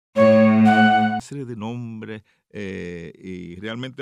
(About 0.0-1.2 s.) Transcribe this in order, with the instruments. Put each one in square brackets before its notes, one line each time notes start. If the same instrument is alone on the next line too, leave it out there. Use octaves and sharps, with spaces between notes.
[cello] A2 [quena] C#5
[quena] F#5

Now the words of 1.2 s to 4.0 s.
serie de nombres eh, y realmente